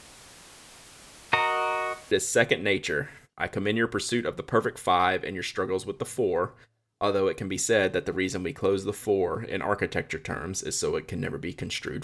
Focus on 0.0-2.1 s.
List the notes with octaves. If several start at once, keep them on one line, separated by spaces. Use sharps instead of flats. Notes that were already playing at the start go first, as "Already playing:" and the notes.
F#4 A#4 D#5 A#5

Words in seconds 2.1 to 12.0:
is second nature. I commend your pursuit of the perfect five and your struggles with the four, although it can be said that the reason we close the four in architecture terms is so it can never be construed